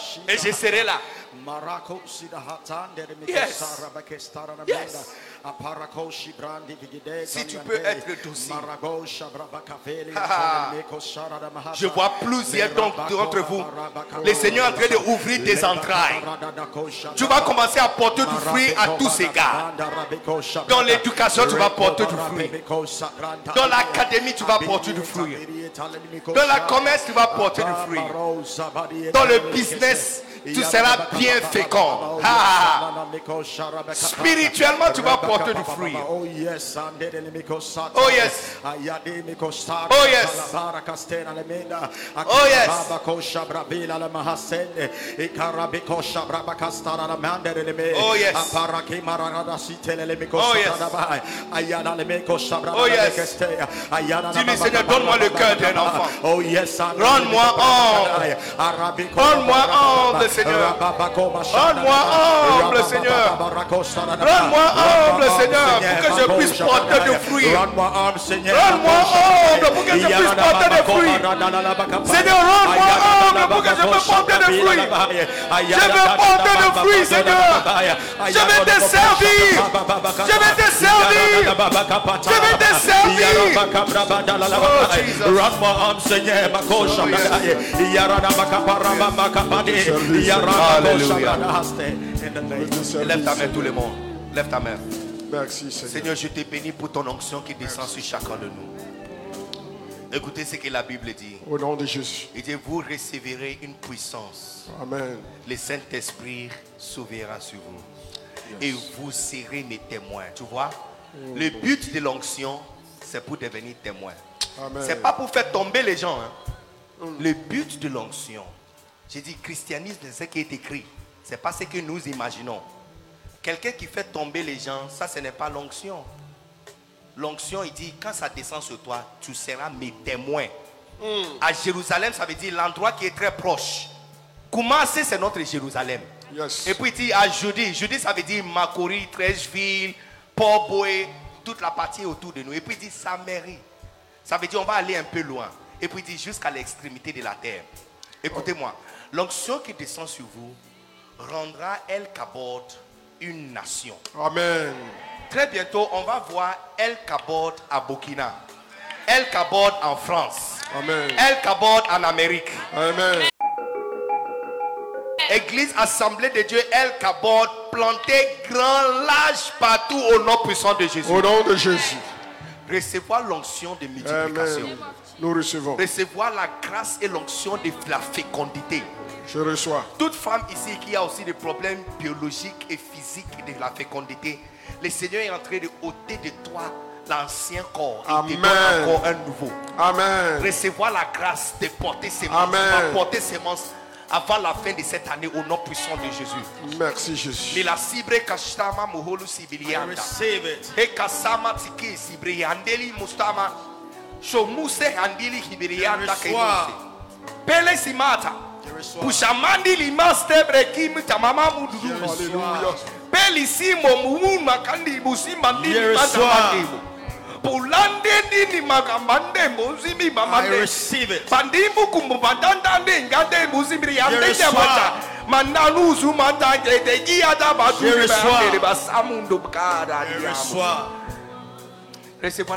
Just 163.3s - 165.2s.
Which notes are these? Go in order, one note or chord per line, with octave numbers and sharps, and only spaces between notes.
G#5
B4
G#4
B4
G#5
B4
B4
G#5
G#4
C5